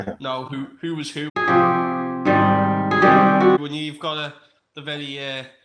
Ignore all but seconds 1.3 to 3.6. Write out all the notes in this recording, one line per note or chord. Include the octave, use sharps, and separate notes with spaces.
G#4
C3 F3 G4
G#2 D#3 G3
G#4
C3 D#3 G3 G4
F#4